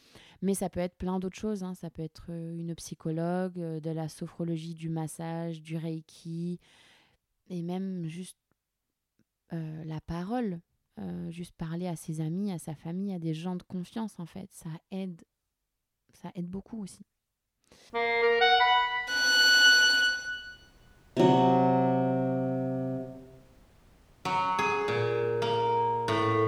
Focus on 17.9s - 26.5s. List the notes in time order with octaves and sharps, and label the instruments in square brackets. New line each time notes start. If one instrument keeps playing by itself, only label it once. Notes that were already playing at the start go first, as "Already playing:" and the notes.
[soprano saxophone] A#3
A#4
F#5
B5
[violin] F#6
[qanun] C3 F#3
[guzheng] F#3
G#4
A#2
A#3
A2